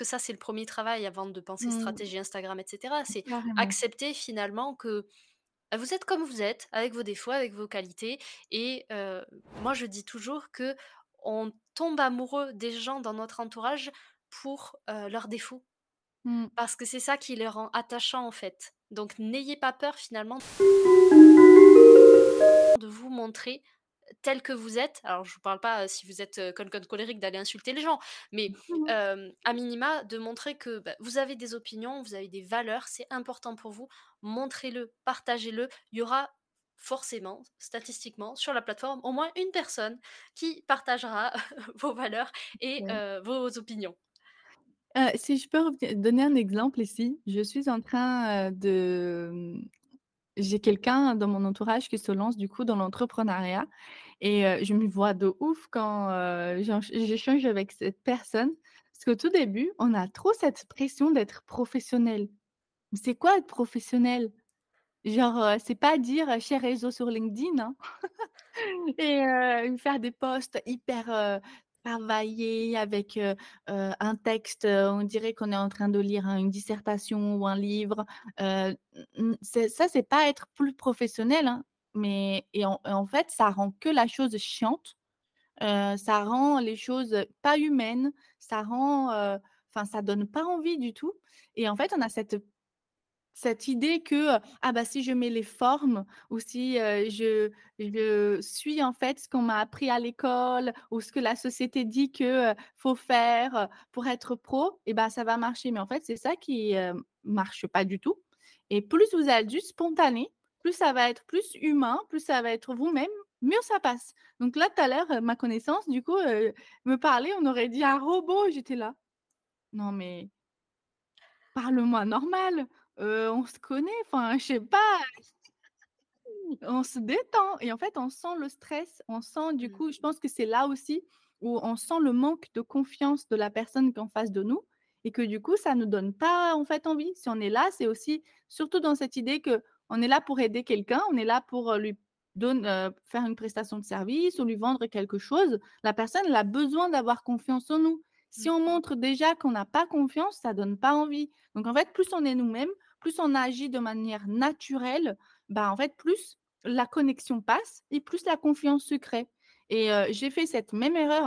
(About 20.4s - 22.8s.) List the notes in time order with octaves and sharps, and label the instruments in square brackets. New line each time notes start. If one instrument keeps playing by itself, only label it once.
[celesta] G4
F#4
D#4
F#4
G4
A#4
C5
C5
D#5